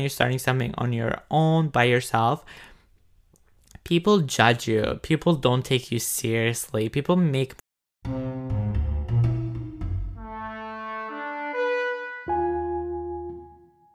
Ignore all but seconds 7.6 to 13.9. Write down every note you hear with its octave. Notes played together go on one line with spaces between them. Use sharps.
C3
G#2
D2
A#2
E4
D#4
F#1
A3
D4
B4
D#2 F4 G#5